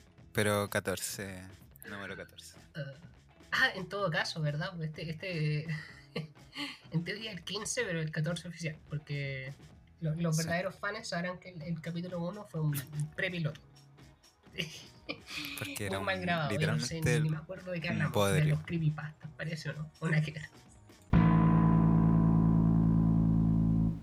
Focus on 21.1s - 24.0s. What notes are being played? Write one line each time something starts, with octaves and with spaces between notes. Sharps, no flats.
A1 D#3